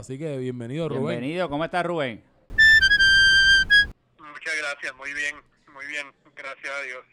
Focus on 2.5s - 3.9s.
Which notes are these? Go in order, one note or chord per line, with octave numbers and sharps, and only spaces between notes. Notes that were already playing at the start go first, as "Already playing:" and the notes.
A6
G6
G#6
G6
G#6